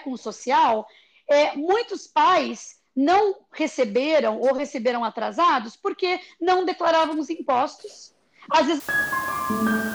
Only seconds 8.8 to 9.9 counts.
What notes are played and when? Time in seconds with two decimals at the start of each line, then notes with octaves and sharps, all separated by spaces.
8.89 G#6
9.12 C6
9.28 D6
9.50 A3
9.67 G6